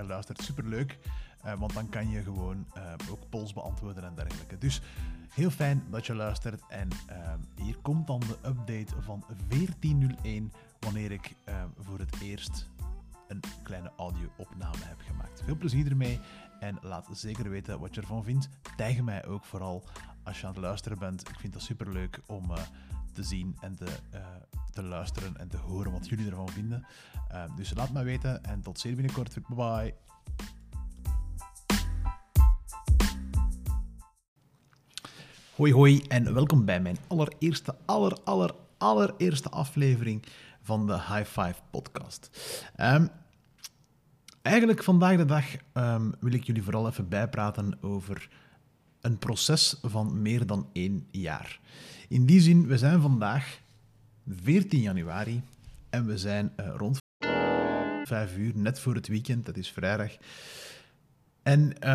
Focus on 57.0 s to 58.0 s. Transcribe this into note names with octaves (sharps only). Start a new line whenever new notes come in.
A1 E2 B2 E3 G#3 D4 A#4